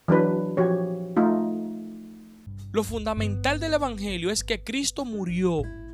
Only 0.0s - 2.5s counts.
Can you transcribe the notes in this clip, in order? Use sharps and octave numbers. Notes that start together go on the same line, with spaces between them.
E3 F#3 D4 B4
F3 F#4 G4 C#5
A3 D#4 F4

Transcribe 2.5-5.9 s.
Lo fundamental del Evangelio es que Cristo murió